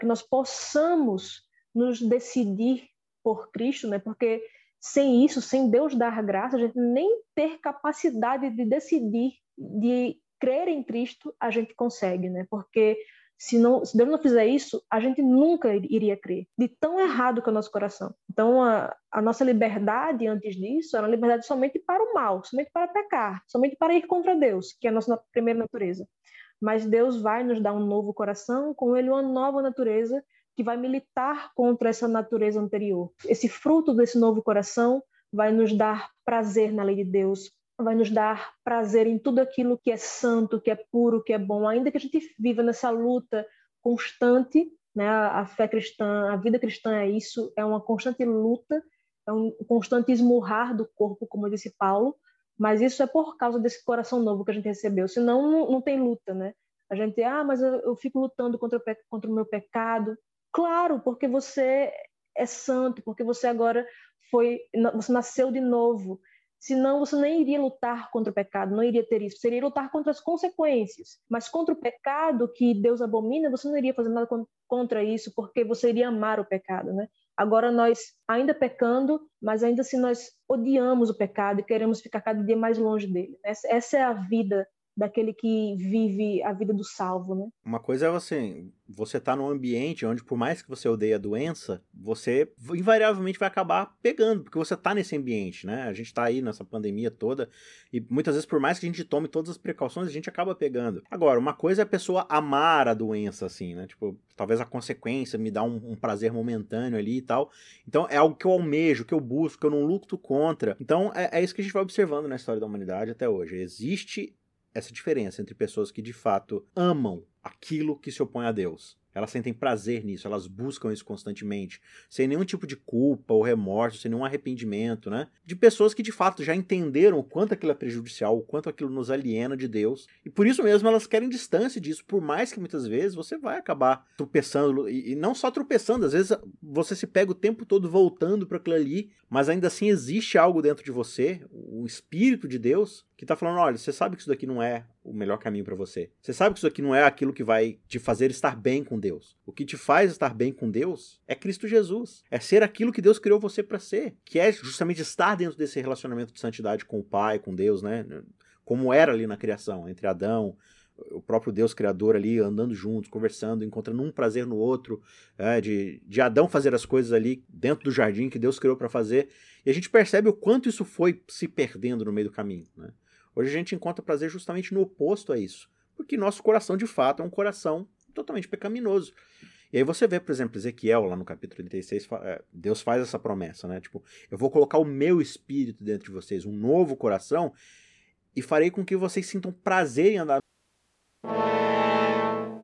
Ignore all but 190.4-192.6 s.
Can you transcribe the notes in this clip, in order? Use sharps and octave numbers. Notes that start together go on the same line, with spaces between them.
A#2 E3 G#3 A3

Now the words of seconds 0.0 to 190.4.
que nós possamos nos decidir por Cristo, né? Porque sem isso, sem Deus dar graça, a gente nem ter capacidade de decidir, de crer em Cristo, a gente consegue, né? Porque se, não, se Deus não fizer isso, a gente nunca iria crer, de tão errado que é o nosso coração. Então, a, a nossa liberdade antes disso era uma liberdade somente para o mal, somente para pecar, somente para ir contra Deus, que é a nossa primeira natureza. Mas Deus vai nos dar um novo coração, com ele uma nova natureza que vai militar contra essa natureza anterior. Esse fruto desse novo coração vai nos dar prazer na lei de Deus, vai nos dar prazer em tudo aquilo que é santo, que é puro, que é bom, ainda que a gente viva nessa luta constante, né? A fé cristã, a vida cristã é isso, é uma constante luta, é um constante esmurrar do corpo, como disse Paulo, mas isso é por causa desse coração novo que a gente recebeu, senão não, não tem luta, né? A gente, ah, mas eu, eu fico lutando contra contra o meu pecado. Claro, porque você é santo, porque você agora foi, você nasceu de novo. Senão você nem iria lutar contra o pecado, não iria ter isso. Seria lutar contra as consequências. Mas contra o pecado que Deus abomina, você não iria fazer nada contra isso, porque você iria amar o pecado, né? Agora nós, ainda pecando, mas ainda assim nós odiamos o pecado e queremos ficar cada dia mais longe dele. Essa é a vida daquele que vive a vida do salvo, né? Uma coisa é você, você tá num ambiente onde por mais que você odeie a doença, você invariavelmente vai acabar pegando, porque você tá nesse ambiente, né? A gente tá aí nessa pandemia toda e muitas vezes por mais que a gente tome todas as precauções, a gente acaba pegando. Agora, uma coisa é a pessoa amar a doença assim, né? Tipo, talvez a consequência me dá um, um prazer momentâneo ali e tal. Então é algo que eu almejo, que eu busco, que eu não luto contra. Então é, é isso que a gente vai observando na história da humanidade até hoje. Existe essa diferença entre pessoas que de fato amam aquilo que se opõe a Deus. Elas sentem prazer nisso, elas buscam isso constantemente, sem nenhum tipo de culpa ou remorso, sem nenhum arrependimento, né? De pessoas que de fato já entenderam o quanto aquilo é prejudicial, o quanto aquilo nos aliena de Deus, e por isso mesmo elas querem distância disso, por mais que muitas vezes você vai acabar tropeçando, e, não só tropeçando, às vezes você se pega o tempo todo voltando para aquilo ali, mas ainda assim existe algo dentro de você, o Espírito de Deus, que está falando: olha, você sabe que isso daqui não é o melhor caminho para você. Você sabe que isso aqui não é aquilo que vai te fazer estar bem com Deus. O que te faz estar bem com Deus é Cristo Jesus. É ser aquilo que Deus criou você para ser, que é justamente estar dentro desse relacionamento de santidade com o Pai, com Deus, né? Como era ali na criação, entre Adão, o próprio Deus Criador ali andando juntos, conversando, encontrando um prazer no outro, é, de, de Adão fazer as coisas ali dentro do jardim que Deus criou para fazer. E a gente percebe o quanto isso foi se perdendo no meio do caminho. Né? Hoje a gente encontra prazer justamente no oposto a isso, porque nosso coração de fato é um coração totalmente pecaminoso. E aí você vê, por exemplo, Ezequiel, lá no capítulo 36, é, Deus faz essa promessa, né? Tipo, eu vou colocar o meu espírito dentro de vocês, um novo coração, e farei com que vocês sintam prazer em andar